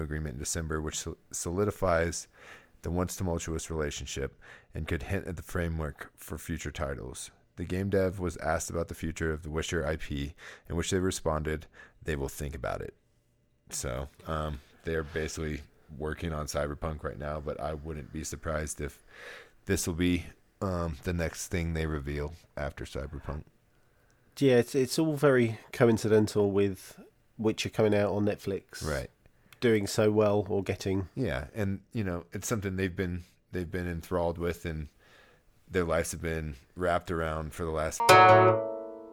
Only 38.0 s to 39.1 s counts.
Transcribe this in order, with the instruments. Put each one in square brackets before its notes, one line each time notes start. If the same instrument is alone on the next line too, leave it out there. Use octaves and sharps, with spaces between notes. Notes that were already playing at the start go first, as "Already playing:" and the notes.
Already playing: [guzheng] A#3
[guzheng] A2 [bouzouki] F#3
[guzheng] A2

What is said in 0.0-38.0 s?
agreement in December, which solidifies the once tumultuous relationship and could hint at the framework for future titles. The game dev was asked about the future of the Witcher IP, in which they responded, "They will think about it." So um, they're basically working on Cyberpunk right now, but I wouldn't be surprised if this will be um, the next thing they reveal after Cyberpunk. Yeah, it's it's all very coincidental with Witcher coming out on Netflix, Right. Doing so well or getting Yeah, and you know, it's something they've been they've been enthralled with and their lives have been wrapped around for the last